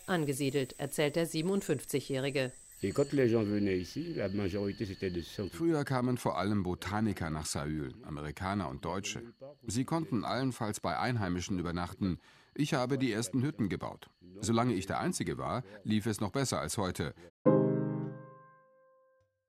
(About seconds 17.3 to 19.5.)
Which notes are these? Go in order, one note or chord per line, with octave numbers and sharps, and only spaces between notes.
C3 D#3 G#3 C5